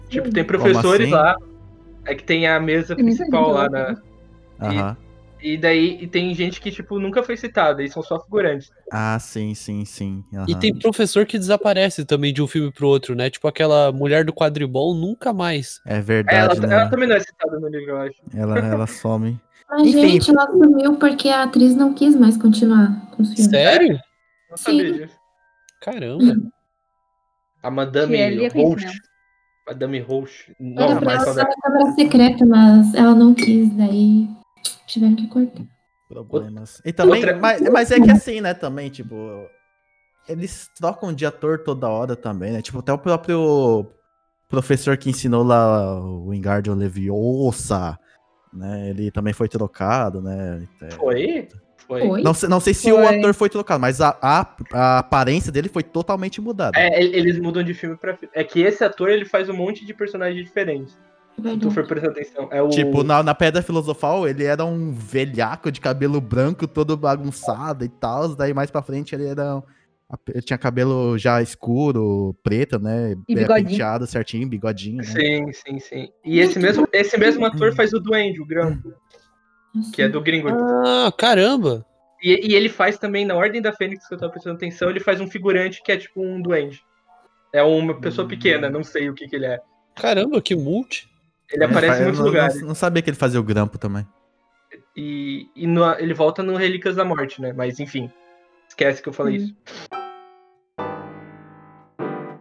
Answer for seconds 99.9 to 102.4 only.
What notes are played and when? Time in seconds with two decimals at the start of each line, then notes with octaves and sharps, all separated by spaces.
99.92 F#4 G5 E6
100.78 G#1 G2 D#3 B4 A5 D6
101.99 D3 D#3 F3 G3 A3 B3